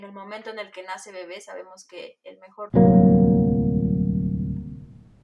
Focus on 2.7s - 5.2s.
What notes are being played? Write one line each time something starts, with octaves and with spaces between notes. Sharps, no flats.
D1 C2 F#3 A#3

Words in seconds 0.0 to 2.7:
el momento en el que nace bebé, sabemos que el mejor